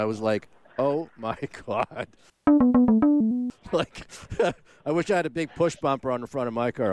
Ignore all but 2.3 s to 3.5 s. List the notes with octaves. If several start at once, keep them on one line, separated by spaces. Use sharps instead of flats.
D4
B3
B3
A3
D4
A3
B3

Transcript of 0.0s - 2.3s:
I was like, Oh my God!